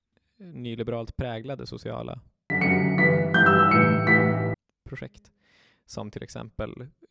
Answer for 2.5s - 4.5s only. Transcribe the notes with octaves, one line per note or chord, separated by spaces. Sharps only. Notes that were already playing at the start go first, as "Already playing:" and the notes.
Already playing: F#2 D3 B6
F#2 D3 C#7
G2 E3 B6
G2 E3 G6
E6
E6
A2 E3 C#7
A2 E3 B6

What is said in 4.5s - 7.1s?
projekt, som till exempel